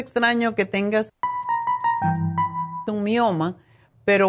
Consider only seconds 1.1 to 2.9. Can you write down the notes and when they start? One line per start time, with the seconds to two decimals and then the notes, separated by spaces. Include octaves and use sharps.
1.23 B5
1.49 A#5
1.67 B5
1.84 A#5
2.01 G2 E3 G5
2.38 B5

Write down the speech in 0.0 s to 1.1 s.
extraño que tengas